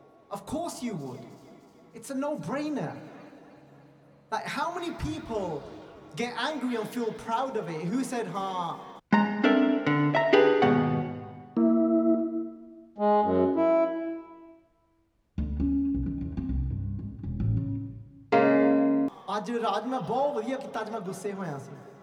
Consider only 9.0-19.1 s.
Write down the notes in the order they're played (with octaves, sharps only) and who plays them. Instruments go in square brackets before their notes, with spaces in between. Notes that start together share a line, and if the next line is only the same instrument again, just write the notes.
[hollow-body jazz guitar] G#3 A#5
C4 D4 A4 A#4 E5
D3
E5 A#5
D4 G4 G#4 B4
D#2 G#2 B2 F#5
[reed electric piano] A#3 [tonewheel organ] E4
[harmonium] G#3
F#2
E4
[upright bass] D2
C#4
B1
D#3
E2
C4
C2
G2
G#1
E1
A1
C#3
[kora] C#3 G#3 A#3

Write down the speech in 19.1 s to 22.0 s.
ਅੱਜ ਰਾਜ ਮੈਂ ਬਹੁਤ ਵਧੀਆ ਕੀਤਾ ਅੱਜ ਮੈਂ ਗੁੱਸੇ ਹੋਇਆ ਸੀ